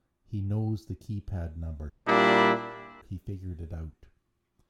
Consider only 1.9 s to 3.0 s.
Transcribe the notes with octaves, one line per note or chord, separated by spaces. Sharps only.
A#2 G3 D4 E4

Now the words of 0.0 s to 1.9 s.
He knows the keypad number.